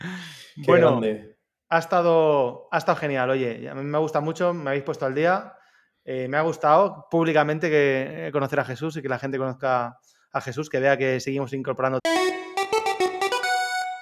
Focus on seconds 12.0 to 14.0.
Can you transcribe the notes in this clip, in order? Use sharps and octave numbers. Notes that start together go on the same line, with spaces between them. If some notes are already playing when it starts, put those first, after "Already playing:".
E4
F#4
G4
A4
G4
F#4
G4
B4
F#5